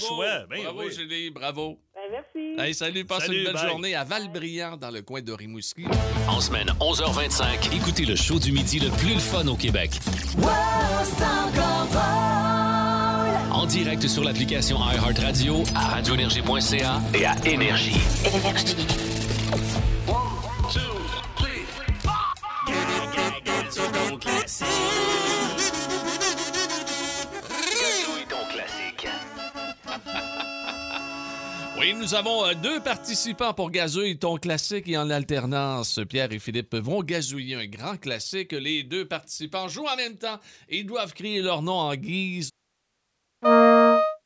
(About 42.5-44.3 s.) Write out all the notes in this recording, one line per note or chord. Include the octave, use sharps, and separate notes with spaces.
A#3 D#5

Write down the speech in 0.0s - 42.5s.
choix. Ben bravo, oui. Julie, bravo. Ben, merci. Hey, salut, passe Salut, une belle bye. journée à Val-Brillant, dans le coin de Rimouski. En semaine 11h25, écoutez le show du midi le plus le fun au Québec. En direct sur l'application iHeartRadio, à radioénergie.ca et à Énergie. Gazouille nous avons euh, deux participants pour Gazouille, ton classique et en alternance. Pierre et Philippe vont gazouiller un grand classique. Les deux participants jouent en même temps et ils doivent crier leur nom en guise